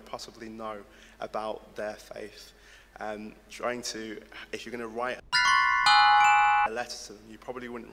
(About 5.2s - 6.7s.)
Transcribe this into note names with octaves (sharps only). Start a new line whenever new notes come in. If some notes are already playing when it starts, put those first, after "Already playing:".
B5 F6 F#6 A6 B6 C7
C6 C#6
G#5 C#6 D#6 E6 F#6 F#7
D7 E7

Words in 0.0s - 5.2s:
possibly know about their faith, um, trying to, if you're going to write